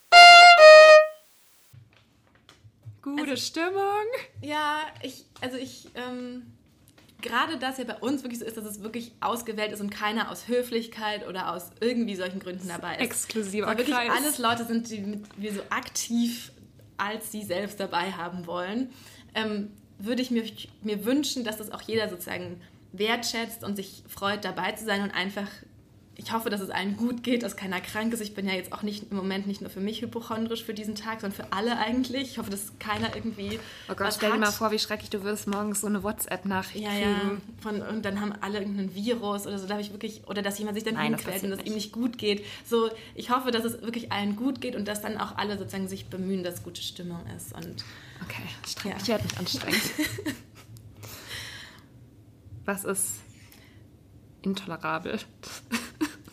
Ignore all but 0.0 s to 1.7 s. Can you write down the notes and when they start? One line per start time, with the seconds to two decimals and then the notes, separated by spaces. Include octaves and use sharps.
0.14 F5
0.59 D#5